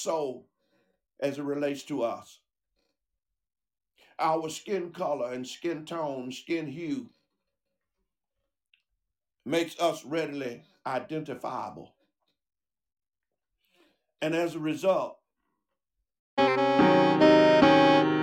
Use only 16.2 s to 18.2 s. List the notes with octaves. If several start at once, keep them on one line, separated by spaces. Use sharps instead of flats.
C3 C#4
C4
C#4
D#3 F#3
C3 D#4
D#3 C#4